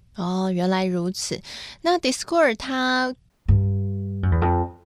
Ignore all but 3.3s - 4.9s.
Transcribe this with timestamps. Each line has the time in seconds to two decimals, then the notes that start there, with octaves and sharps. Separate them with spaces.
3.48 G2
4.23 F#2
4.32 E2
4.42 F2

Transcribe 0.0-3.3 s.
哦，原来如此。那 Discord 它